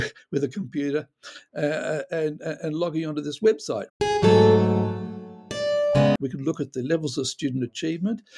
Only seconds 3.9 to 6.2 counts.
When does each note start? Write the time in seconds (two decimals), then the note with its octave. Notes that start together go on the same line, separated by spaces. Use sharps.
4.01 G#4
4.22 G#2 F#3 A3 A4
5.51 D5
5.95 C#3 G#3 B3